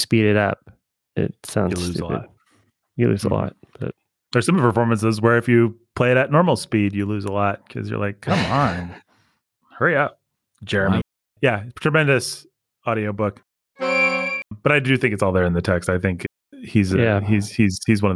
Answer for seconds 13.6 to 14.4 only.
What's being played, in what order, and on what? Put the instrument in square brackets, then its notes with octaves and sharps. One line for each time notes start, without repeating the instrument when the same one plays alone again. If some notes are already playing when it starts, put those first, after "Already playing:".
[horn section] F#3 C4 [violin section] C#5 D7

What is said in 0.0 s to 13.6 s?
speed it up, it sounds You lose a lot. You lose Mhm. a lot. But There's some performances where if you play it at normal speed, you lose a lot because you're like, come on, hurry up, Jeremy. Wow. Yeah, tremendous audiobook.